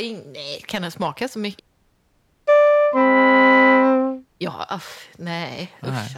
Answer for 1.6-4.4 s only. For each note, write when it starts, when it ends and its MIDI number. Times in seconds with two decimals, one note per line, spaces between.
2.48 2.89 74
2.95 3.90 56
2.95 4.16 60
2.95 3.90 83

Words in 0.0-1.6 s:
In... Nej, kan den smaka så mycket?